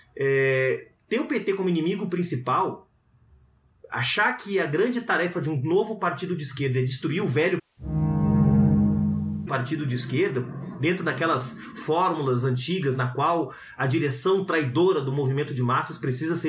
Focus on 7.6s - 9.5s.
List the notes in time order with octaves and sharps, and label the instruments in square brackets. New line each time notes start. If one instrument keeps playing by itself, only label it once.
[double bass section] F#1 C#2 F#2 D#3 G#3